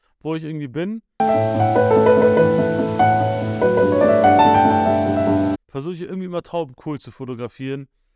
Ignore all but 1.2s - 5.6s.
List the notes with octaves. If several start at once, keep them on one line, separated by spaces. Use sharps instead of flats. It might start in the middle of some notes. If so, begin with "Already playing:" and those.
Already playing: A3 G5
E5
A2
A2
F#5
A2 B4
A4
A3
B4
A3
B4
E3 B4
A3
A3
A2 F#5
A2
A2
F#3 B4
B4
G2
C#5
A3 D5
E5
G2 F#5
A5
A3
G5
A3
G5
G2 E5
G2
E5
G2